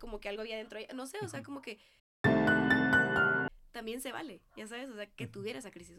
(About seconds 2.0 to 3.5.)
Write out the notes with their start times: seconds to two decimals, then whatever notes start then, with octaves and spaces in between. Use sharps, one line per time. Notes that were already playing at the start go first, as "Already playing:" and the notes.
2.24 C2 C3 D#3 A3 A6
2.47 F#6
2.70 A6
2.93 F#6
3.16 F6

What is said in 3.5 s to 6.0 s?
también se vale, ya sabes, o sea, que tuviera esa crisis.